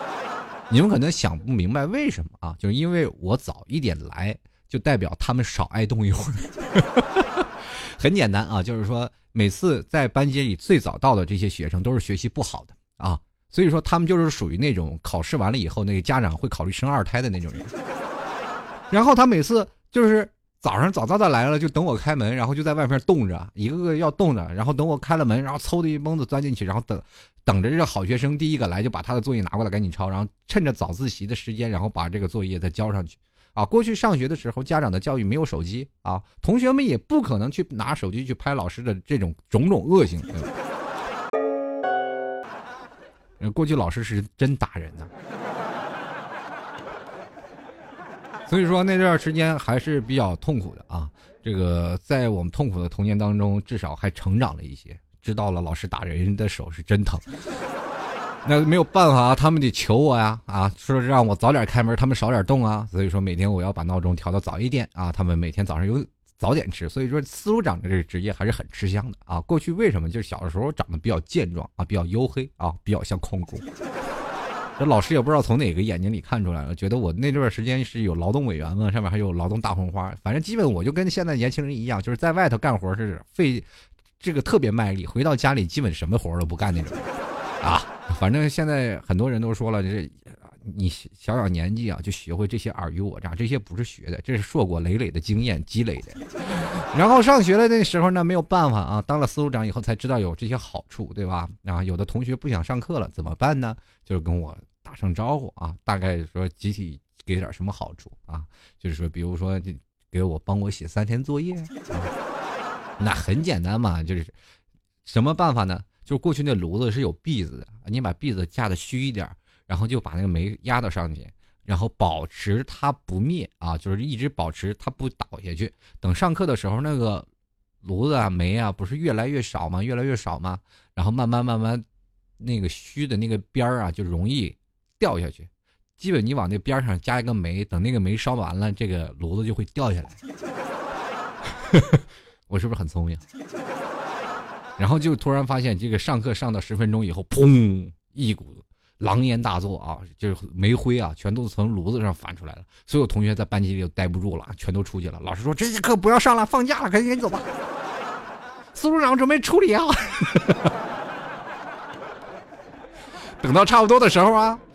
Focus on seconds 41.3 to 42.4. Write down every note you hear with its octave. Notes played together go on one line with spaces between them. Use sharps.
C#4 A4 D#5 F5
C3 C#5 F#5 G#6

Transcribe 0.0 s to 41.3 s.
你们可能想不明白为什么啊，就是因为我早一点来，就代表他们少挨冻一会儿。很简单啊，就是说每次在班级里最早到的这些学生都是学习不好的啊，所以说他们就是属于那种考试完了以后，那个家长会考虑生二胎的那种人。然后他每次就是早上早早的来了，就等我开门，然后就在外面冻着，一个个要冻着，然后等我开了门，然后嗖的一蹦子钻进去，然后等等着这好学生第一个来，就把他的作业拿过来赶紧抄，然后趁着早自习的时间，然后把这个作业再交上去。啊，过去上学的时候，家长的教育没有手机啊，同学们也不可能去拿手机去拍老师的这种种种恶行。